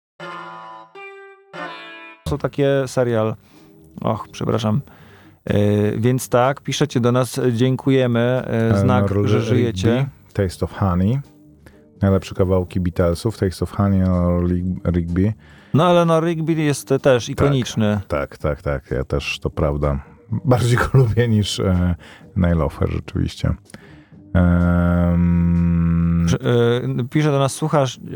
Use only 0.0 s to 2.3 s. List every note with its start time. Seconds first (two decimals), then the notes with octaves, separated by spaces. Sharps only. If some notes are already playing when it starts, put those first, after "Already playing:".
0.20 A2 E3
0.95 G4
1.53 E3 F3 D4
1.65 A3 E4